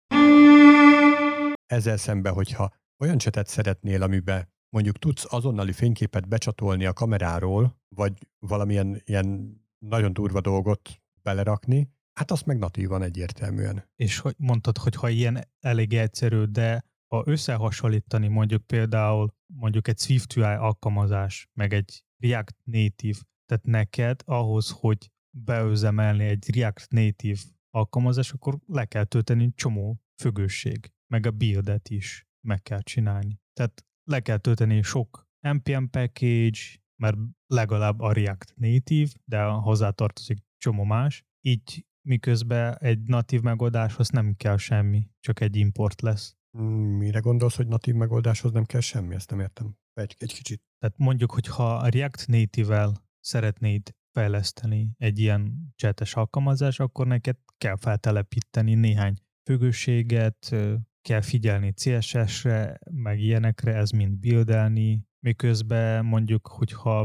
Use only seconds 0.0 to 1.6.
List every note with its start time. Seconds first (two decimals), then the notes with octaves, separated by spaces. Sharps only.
0.11 D4